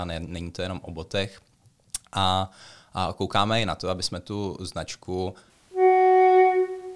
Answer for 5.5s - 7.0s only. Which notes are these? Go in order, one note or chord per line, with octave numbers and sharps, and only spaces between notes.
F#4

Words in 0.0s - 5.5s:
ne, není to jenom o botech. A, a koukáme i na to, aby jsme tu značku